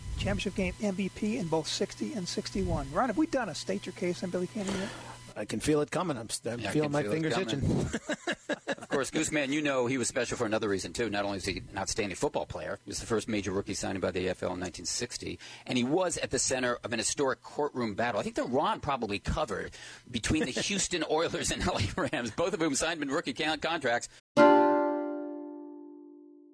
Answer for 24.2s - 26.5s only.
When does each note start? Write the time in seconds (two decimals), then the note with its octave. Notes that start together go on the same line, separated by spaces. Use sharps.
24.37 D4 F4 G4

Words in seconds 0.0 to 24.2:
Championship Game MVP in both 60 and 61. Ron, have we done a state your case on Billy Cannon yet? I can feel it coming. I'm, I'm Yeah, feeling my feel fingers itching. Of course, Gooseman, you know he was special for another reason, too. Not only is he an outstanding football player, he was the first major rookie signed by the AFL in 1960, and he was at the center of an historic courtroom battle. I think that Ron probably covered between the Houston Oilers and LA Rams, both of whom signed him rookie contracts.